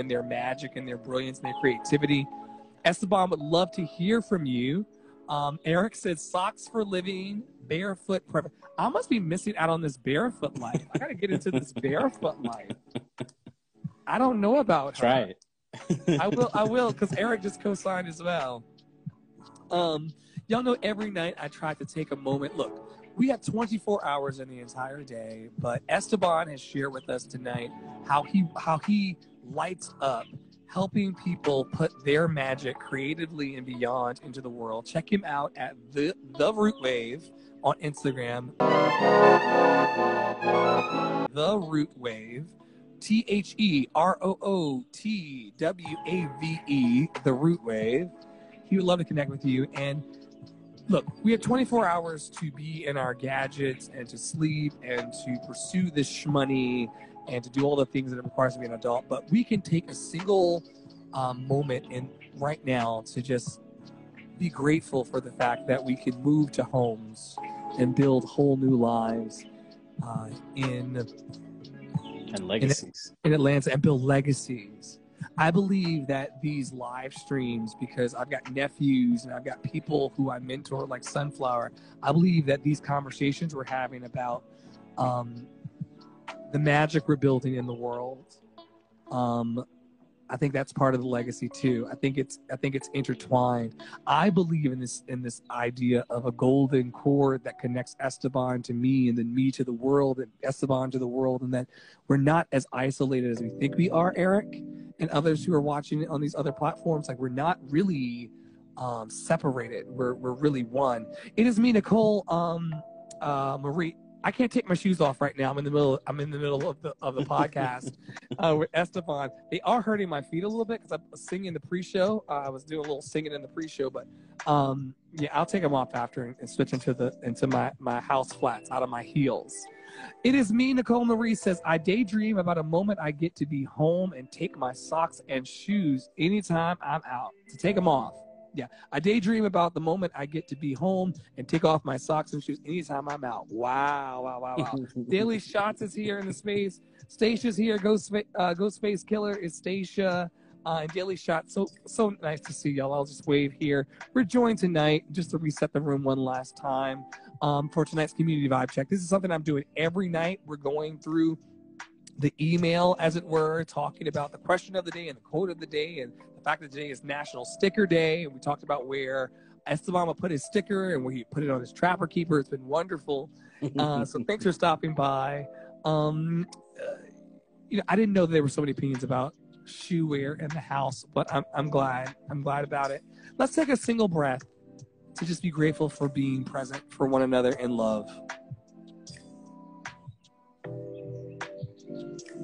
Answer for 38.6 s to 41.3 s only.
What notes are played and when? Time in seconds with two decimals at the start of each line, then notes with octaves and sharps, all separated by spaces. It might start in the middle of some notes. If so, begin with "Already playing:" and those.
Already playing: C3 D#3 G3 B3
38.69 B5
38.74 C6
38.89 A5
38.98 C#3 F3 G#3 B3 A#5
39.22 A5
39.41 A#5
39.45 C#3 F3 G#3 B3 A5
39.93 A#2 F3 G#3 B3
40.40 A#2 F3 G#3 B3 G#5
40.53 C#6
40.64 E6
40.76 D#6
40.88 C3 E3 A3 C#4 E6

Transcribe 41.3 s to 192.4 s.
The Root Wave. T H E R O O T W A V E, the root wave. He would love to connect with you. And look, we have 24 hours to be in our gadgets and to sleep and to pursue this shmoney and to do all the things that it requires to be an adult. But we can take a single um, moment in right now to just be grateful for the fact that we can move to homes and build whole new lives uh, in And legacies. in Atlanta and build legacies. I believe that these live streams, because I've got nephews and I've got people who I mentor, like Sunflower, I believe that these conversations we're having about um, the magic we're building in the world, um, I think that's part of the legacy too. I think it's I think it's intertwined. I believe in this in this idea of a golden cord that connects Esteban to me and then me to the world and Esteban to the world and that we're not as isolated as we think we are, Eric, and others who are watching on these other platforms. Like we're not really um, separated. We're we're really one. It is me, Nicole um, uh, Marie I can't take my shoes off right now. I'm in the middle. I'm in the middle of the of the podcast uh, with Esteban. They are hurting my feet a little bit because I was singing the pre-show. Uh, I was doing a little singing in the pre-show, but um, yeah, I'll take them off after and, and switch into the into my my house flats out of my heels. It is me, Nicole Marie says, I daydream about a moment I get to be home and take my socks and shoes anytime I'm out to take them off. Yeah, I daydream about the moment I get to be home and take off my socks and shoes anytime I'm out. Wow, wow, wow, wow. Daily Shots is here in the space. Stacia's here. Ghost, uh, Ghost Space Killer is Stacia. Uh, and Daily Shot, so so nice to see y'all. I'll just wave here. We're joined tonight just to reset the room one last time um, for tonight's community vibe check. This is something I'm doing every night. We're going through the email, as it were, talking about the question of the day and the quote of the day, and the fact that today is National Sticker Day. And we talked about where Esteban put his sticker and where he put it on his Trapper Keeper. It's been wonderful. Uh, so thanks for stopping by. Um, uh, you know, I didn't know there were so many opinions about shoe wear in the house, but I'm, I'm glad. I'm glad about it. Let's take a single breath to just be grateful for being present for one another in love.